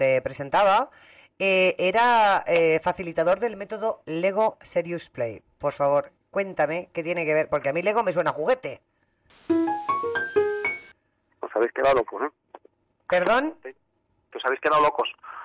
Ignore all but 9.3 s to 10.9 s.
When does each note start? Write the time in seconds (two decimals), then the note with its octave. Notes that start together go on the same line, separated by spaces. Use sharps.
9.50 E4
9.67 G#5
9.89 C#6
10.03 A#4
10.15 G6
10.36 G#4
10.65 C#7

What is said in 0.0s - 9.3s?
te presentaba. eh, era eh, facilitador del método Lego Serious Play. Por favor, cuéntame qué tiene que ver, porque a mí Lego me suena a juguete.